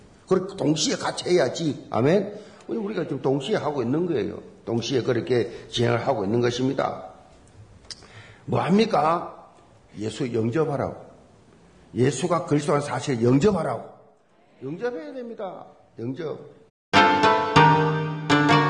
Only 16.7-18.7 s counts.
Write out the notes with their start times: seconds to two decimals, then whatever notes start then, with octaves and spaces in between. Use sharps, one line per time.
16.93 C4 D4 F4 A4 C5
17.23 A3 B4
17.56 D#3 D4 D#4 G4
18.30 D3 D4
18.49 A#3 F#4 D5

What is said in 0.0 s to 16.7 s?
그렇게 동시에 같이 해야지. 아멘? 우리가 지금 동시에 하고 있는 거예요. 동시에 그렇게 진행을 하고 있는 것입니다. 뭐 합니까? 예수 영접하라고. 예수가 그리스도한 사실 영접하라고. 영접해야 됩니다. 영접.